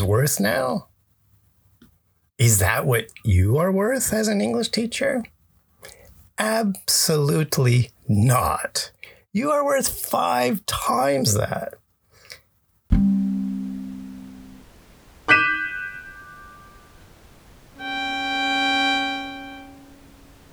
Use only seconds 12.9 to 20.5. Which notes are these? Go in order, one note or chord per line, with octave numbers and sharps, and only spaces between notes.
G3 C4
D6 F#6 G6 B6 D#7 E7
C#4 G5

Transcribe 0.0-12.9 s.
worth now? Is that what you are worth as an English teacher? Absolutely not. You are worth five times that.